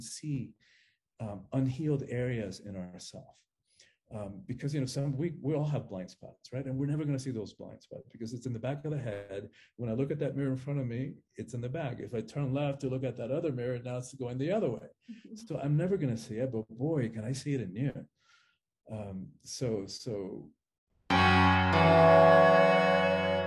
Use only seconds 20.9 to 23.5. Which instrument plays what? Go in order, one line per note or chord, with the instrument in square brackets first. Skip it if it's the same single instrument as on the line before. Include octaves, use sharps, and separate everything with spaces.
[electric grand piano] F#2 [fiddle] C#4 F#4 [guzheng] G5
[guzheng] E3 [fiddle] F#4 [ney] C#5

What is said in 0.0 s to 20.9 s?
see um, unhealed areas in ourselves. Um, because you know some we we all have blind spots right? And we're never going to see those blind spots because it's in the back of the head. When i look at that mirror in front of me it's in the back. If i turn left to look at that other mirror now it's going the other way. So i'm never going to see it but boy can i see it in you um, so so